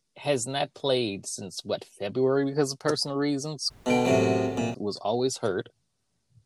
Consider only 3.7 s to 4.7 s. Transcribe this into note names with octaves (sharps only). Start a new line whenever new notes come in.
B2 D3 G5
F#2 A2 C3 F#3
A#2